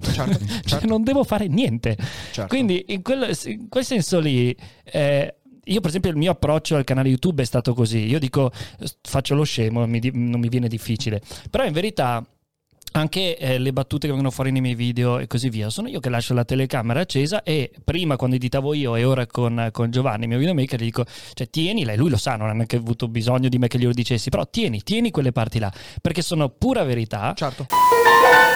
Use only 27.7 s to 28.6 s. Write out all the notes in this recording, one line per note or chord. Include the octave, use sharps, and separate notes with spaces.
B5
A#4
A#5 C6 A6
B4 C5 F#5
A5 F#6 A6